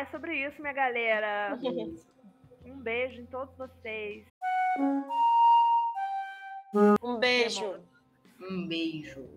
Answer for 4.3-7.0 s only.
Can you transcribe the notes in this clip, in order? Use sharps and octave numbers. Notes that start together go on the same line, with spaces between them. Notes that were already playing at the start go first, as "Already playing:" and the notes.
F#5
C#4
A#5
G5
G#3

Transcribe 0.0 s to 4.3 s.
É sobre isso, minha galera. Um beijo em todos vocês.